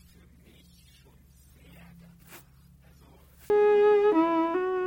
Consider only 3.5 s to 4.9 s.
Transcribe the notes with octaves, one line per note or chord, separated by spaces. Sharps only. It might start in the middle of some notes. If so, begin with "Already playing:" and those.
Already playing: G#4
E4
F#4